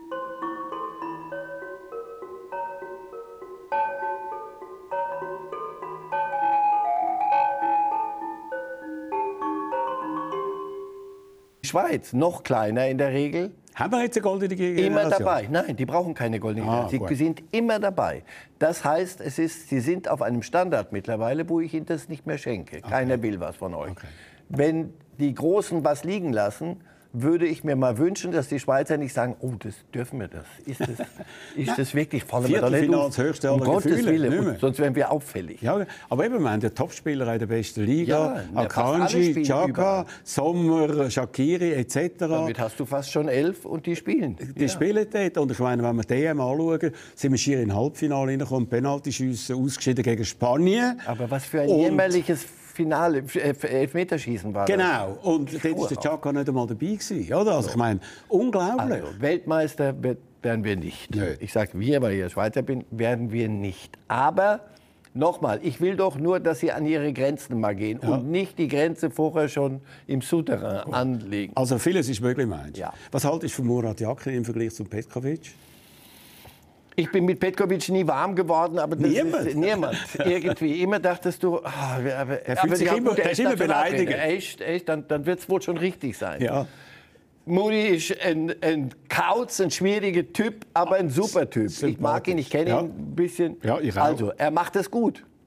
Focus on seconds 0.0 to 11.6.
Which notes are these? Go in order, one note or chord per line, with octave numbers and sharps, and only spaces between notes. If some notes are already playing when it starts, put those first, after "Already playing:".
Already playing: E4
C5 C6
E4 C#6
A4 C6
E4 B5
C#5
F#4
A#4
F#4
C#5 A#5
F#4
A#4
F#4
C#5 A5
F#4
A4
F#4
C#5 A#5
B5
F#4
A4 C6
F#4 B5
C#5 A5
G#5
E4
G#5
A4
F5
F#5
E4
G5
G#5
C#5 A5
E4 G#5
A4 A5
E4
C5
D#4
G4 A5
D#4 C#6
C5 A#5
C6
D#4 B5
C#6
G4 C6